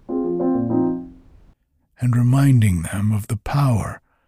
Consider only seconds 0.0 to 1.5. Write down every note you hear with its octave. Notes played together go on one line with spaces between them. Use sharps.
C4 F4 G#4
F3
C4 F4 C5
A#2
F3 C4 D#4